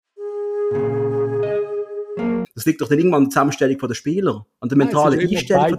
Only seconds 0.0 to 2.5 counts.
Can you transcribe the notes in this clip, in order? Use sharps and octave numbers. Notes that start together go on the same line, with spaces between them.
G#4
A#2 C#3
D#5
F#3 A#3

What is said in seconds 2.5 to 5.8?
Das liegt doch nicht irgendwann an der Zusammenstellung der Spieler, an der mentalen Einstellung von